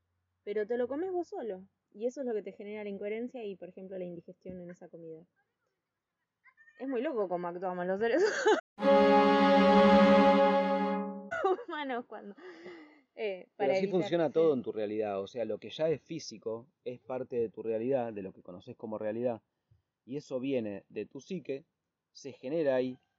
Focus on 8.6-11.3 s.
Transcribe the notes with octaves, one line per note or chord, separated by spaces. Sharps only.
G3 G#3 C#4 G#4